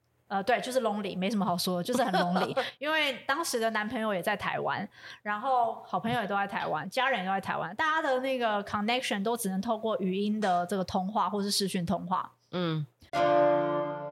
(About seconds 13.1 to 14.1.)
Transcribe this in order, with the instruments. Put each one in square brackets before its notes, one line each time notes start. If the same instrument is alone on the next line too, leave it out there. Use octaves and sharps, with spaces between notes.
[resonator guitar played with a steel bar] D3 F3 D4 F5